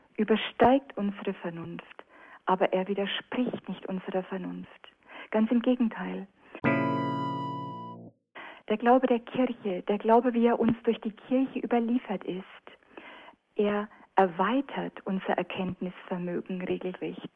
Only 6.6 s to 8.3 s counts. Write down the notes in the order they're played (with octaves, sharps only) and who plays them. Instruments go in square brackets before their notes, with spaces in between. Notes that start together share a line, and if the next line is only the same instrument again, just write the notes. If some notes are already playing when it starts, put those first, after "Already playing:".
[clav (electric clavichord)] A#1 F3 E4 [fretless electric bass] C#3 A#3 C#4 [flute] B5